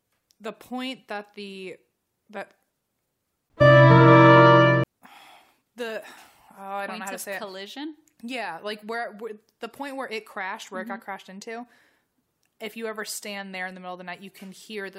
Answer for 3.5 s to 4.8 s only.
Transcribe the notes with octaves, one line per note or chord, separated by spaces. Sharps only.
C3 C#4 E4 D5 D#5
F3 A#4 D5
F4